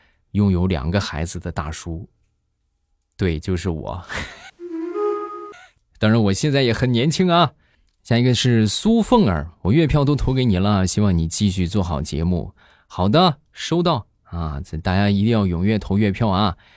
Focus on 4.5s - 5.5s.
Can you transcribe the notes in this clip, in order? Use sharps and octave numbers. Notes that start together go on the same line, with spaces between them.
F4
E4
F4
G#4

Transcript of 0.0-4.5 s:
拥有两个孩子的大叔。对，就是我。